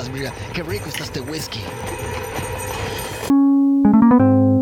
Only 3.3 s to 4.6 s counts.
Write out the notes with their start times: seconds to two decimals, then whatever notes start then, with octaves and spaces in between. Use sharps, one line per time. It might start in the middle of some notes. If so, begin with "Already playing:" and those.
Already playing: C#4
3.85 G#3
3.93 A3
4.02 A#3
4.11 B3
4.19 G#2 C4